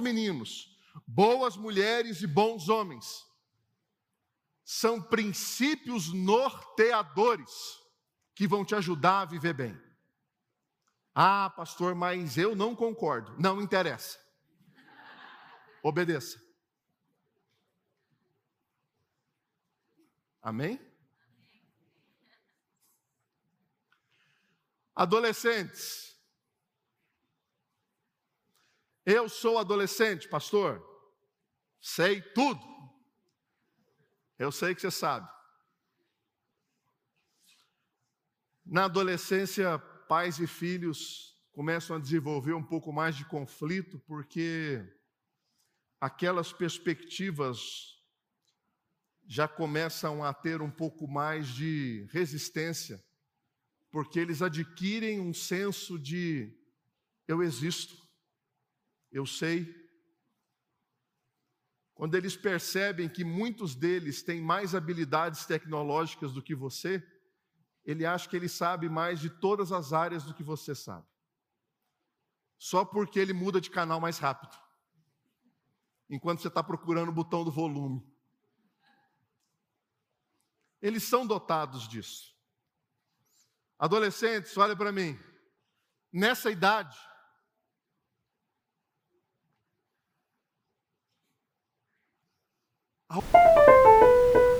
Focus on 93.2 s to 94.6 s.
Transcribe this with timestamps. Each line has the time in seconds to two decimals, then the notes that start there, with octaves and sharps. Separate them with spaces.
93.34 F5
93.45 E5
93.56 D5
93.68 C5
93.85 A4
94.01 B4
94.35 B4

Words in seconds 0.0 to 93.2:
meninos, boas mulheres e bons homens. São princípios norteadores que vão te ajudar a viver bem. Ah, pastor, mas eu não concordo. Não interessa. Obedeça. Amém? Adolescentes. Eu sou adolescente, pastor. Sei tudo. Eu sei que você sabe. Na adolescência, pais e filhos começam a desenvolver um pouco mais de conflito, porque aquelas perspectivas já começam a ter um pouco mais de resistência porque eles adquirem um senso de eu existo, eu sei, quando eles percebem que muitos deles têm mais habilidades tecnológicas do que você, ele acha que ele sabe mais de todas as áreas do que você sabe. Só porque ele muda de canal mais rápido. Enquanto você está procurando o botão do volume. Eles são dotados disso. Adolescentes, olha para mim. Nessa idade, a